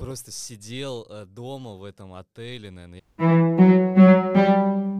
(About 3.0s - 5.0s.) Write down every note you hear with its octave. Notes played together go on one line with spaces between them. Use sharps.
E3
F#3
F#3
G3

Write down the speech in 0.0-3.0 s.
Просто сидел э, дома в этом отеле, наверное.